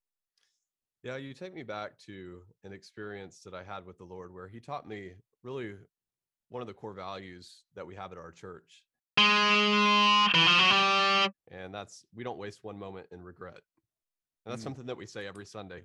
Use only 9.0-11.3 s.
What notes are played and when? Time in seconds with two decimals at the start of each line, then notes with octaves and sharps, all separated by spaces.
9.18 G#3
10.34 E3
10.46 F3
10.59 F#3
10.70 G3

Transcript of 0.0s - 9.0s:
Yeah, you take me back to an experience that I had with the Lord where he taught me really one of the core values that we have at our church.